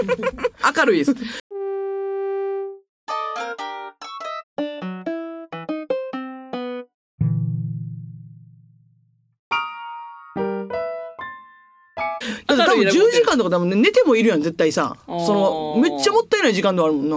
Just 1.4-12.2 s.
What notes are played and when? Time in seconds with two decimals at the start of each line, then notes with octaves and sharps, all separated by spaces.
1.53 G4
3.08 A4 D5 D#5 A5
3.36 A#3 C4 A#4
3.58 D4 G4 A#4
4.02 C#6 E6
4.20 D#5 E5
4.58 D4
4.82 F#3
5.06 E4
5.52 E3
5.69 D#4
5.90 C5
6.13 C4
6.53 B3
7.21 A#2 D3 E3
9.51 A#5 C#6 D#6 F6 D7 F7
10.36 G3 G4 A#4
10.70 B4 E5
11.19 C6 A6
11.97 E5 G#5 D6 C#7